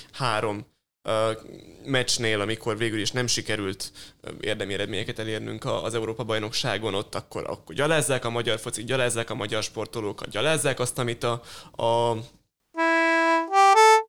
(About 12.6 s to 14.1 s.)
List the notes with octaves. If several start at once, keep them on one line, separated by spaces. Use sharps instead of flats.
E4
G4
A4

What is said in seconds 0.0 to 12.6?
három meccsnél, amikor végül is nem sikerült érdemi eredményeket elérnünk az Európa-bajnokságon, ott akkor, akkor gyalázzák a magyar focit, gyalázzák a magyar sportolókat, gyalázzák azt, amit a, a